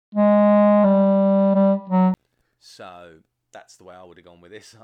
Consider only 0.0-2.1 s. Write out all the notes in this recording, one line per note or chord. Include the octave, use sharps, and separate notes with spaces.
G#3
G3
G3
F#3